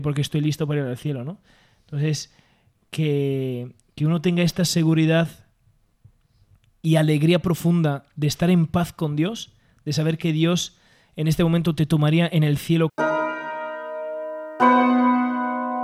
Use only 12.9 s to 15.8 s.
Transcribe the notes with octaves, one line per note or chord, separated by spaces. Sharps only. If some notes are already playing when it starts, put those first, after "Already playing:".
D#4 A#4 B5
B3 B4 C5 F#5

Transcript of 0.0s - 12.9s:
porque estoy listo para ir al cielo, ¿no? Entonces, que, que uno tenga esta seguridad y alegría profunda de estar en paz con Dios, de saber que Dios en este momento te tomaría en el cielo